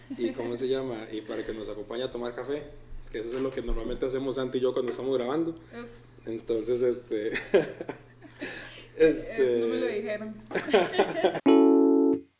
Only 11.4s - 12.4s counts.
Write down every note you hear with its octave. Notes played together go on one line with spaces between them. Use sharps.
C#4 E4 F#4 A4